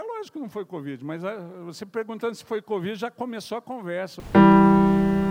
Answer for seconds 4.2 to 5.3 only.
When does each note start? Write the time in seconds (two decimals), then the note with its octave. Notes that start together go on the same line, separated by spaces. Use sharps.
4.35 E3 G3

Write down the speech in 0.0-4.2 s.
É lógico que não foi Covid, mas ah, você perguntando se foi Covid, já começou a conversa.